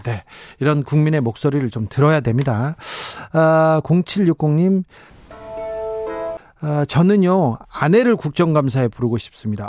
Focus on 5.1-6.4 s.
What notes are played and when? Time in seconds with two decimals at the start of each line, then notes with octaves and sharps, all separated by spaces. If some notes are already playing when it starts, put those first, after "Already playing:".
5.31 G2 A3 E5
5.57 A4
6.06 G#3 E4 C5